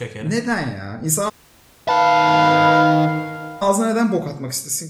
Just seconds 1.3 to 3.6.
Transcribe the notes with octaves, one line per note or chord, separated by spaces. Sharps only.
D#3 B4 F5 A5